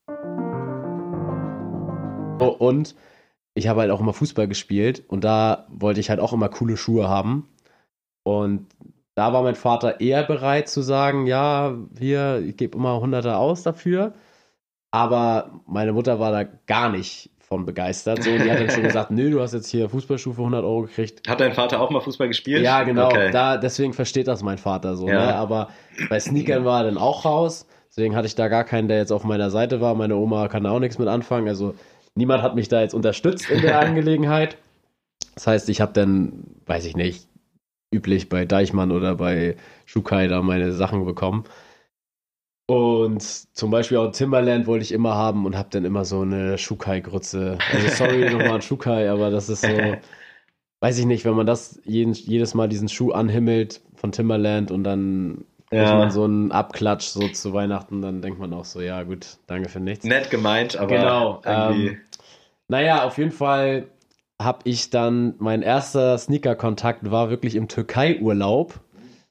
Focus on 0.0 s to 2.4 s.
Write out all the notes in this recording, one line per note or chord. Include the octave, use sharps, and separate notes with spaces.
D4
F3
A#3
C3
D4
F3
F3
G#1
C4
G#2
F3
G#1
C4
G#2
D#3